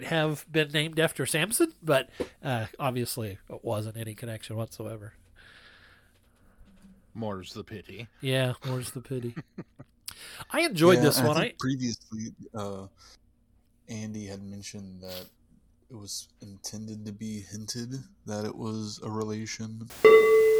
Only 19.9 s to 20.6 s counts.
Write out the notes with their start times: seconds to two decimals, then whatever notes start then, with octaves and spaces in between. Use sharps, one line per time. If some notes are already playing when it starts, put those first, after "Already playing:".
20.05 A4